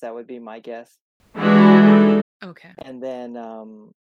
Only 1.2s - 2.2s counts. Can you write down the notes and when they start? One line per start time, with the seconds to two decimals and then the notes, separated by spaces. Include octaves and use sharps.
1.37 E3 G3 G#3 D4 E4 F#4
1.84 D#4 A4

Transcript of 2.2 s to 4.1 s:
okay and then um